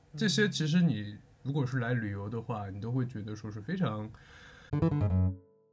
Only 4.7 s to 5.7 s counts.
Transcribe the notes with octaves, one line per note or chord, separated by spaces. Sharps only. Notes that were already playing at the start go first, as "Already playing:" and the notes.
D3
E3
D3
G#2
F#2